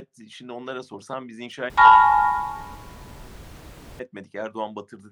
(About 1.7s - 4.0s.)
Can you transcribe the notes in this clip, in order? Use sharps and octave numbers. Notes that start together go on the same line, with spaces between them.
G#5 A5 B5 C#6 F6 A#6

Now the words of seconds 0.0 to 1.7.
et, şimdi onlara sorsam biz inşa